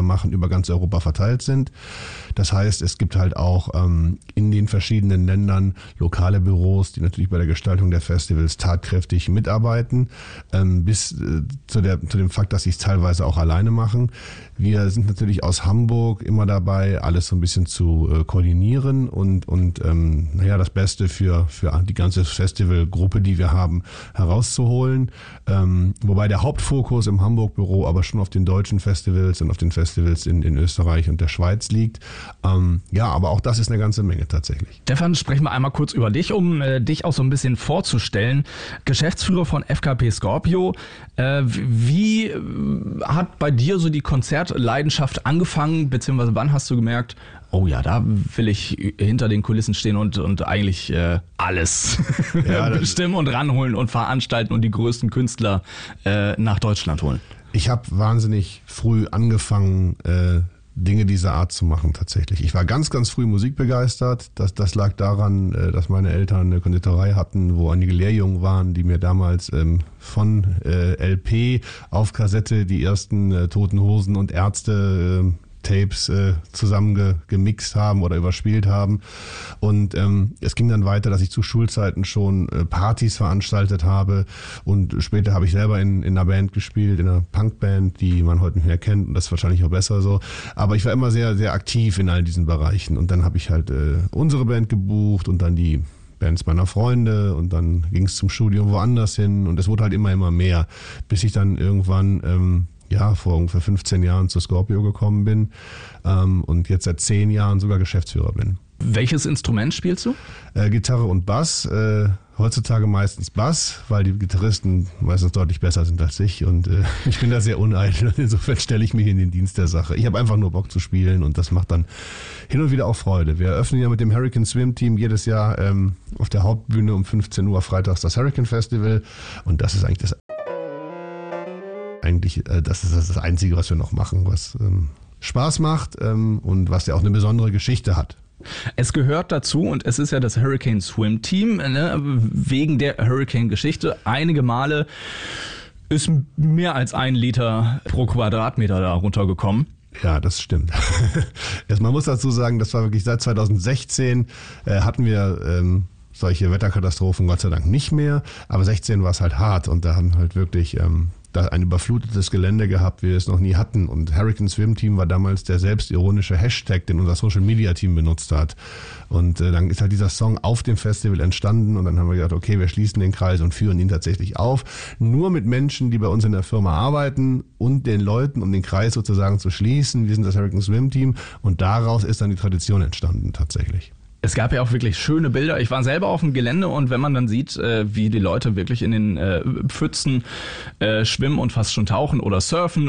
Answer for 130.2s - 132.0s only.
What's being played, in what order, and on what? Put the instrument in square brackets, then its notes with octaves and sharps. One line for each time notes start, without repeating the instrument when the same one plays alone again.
[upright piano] D#5
D5
[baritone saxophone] F3 [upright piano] B4 C#5
[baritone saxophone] E3
D3
D#3
F3
[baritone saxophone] F3 [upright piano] C5 D5
[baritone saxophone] F#3
G3
G#3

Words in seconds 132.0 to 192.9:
eigentlich äh, das ist das Einzige, was wir noch machen, was ähm, Spaß macht ähm, und was ja auch eine besondere Geschichte hat. Es gehört dazu und es ist ja das Hurricane Swim Team, ne, wegen der Hurricane-Geschichte. Einige Male ist mehr als ein Liter pro Quadratmeter da runtergekommen. Ja, das stimmt. Man muss dazu sagen, das war wirklich seit 2016 äh, hatten wir ähm, solche Wetterkatastrophen Gott sei Dank nicht mehr. Aber 16 war es halt hart und da haben halt wirklich ähm, da ein überflutetes Gelände gehabt, wie wir es noch nie hatten. Und Hurricane Swim Team war damals der selbstironische Hashtag, den unser Social Media Team benutzt hat. Und äh, dann ist halt dieser Song auf dem Festival entstanden und dann haben wir gedacht, okay, wir schließen den Kreis und führen ihn tatsächlich auf. Nur mit Menschen, die bei uns in der Firma arbeiten und den Leuten, um den Kreis sozusagen zu schließen. Wir sind das Hurricane Swim Team und daraus ist dann die Tradition entstanden tatsächlich. Es gab ja auch wirklich schöne Bilder. Ich war selber auf dem Gelände und wenn man dann sieht, äh, wie die Leute wirklich in den äh, Pfützen äh, schwimmen und fast schon tauchen oder surfen